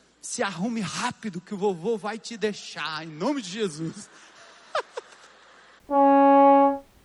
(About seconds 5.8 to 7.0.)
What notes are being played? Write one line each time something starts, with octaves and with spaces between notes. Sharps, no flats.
C#4